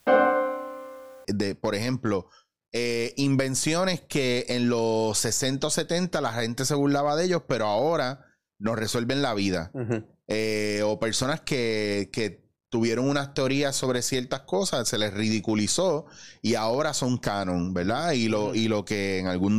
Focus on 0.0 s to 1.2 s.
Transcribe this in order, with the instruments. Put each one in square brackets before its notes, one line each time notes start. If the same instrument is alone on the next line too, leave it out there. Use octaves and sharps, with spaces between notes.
[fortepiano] C4 D4 C5 F#5 C6